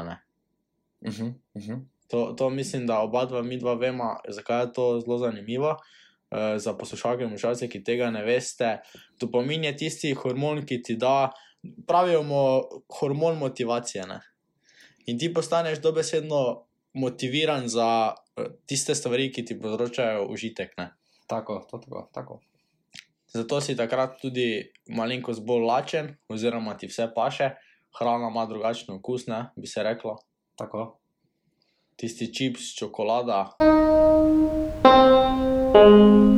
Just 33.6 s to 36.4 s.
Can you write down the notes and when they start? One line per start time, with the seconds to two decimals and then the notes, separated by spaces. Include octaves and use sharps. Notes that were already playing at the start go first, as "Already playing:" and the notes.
Already playing: D#4
34.85 C4
35.75 G#3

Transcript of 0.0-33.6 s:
Ne. Uh -huh, uh -huh. To, to mislim, da oba dva mi dva vemo, zakaj je to zelo zanimivo. uh, za poslušalke in možalce, ki tega ne veste. Dopamin je tisti hormon, ki ti da, pravijo, hormon motivacije. Ne? In ti postaneš dobesedno motiviran za uh, tiste stvari, ki ti povzročajo užitek. Ne? Tako, to, tako, tako. Zato si takrat tudi malenkost bolj lačen, oziroma ti vse paše, hrana ima drugačen okus, ne bi se reklo. tako. Tisti čips, čokolada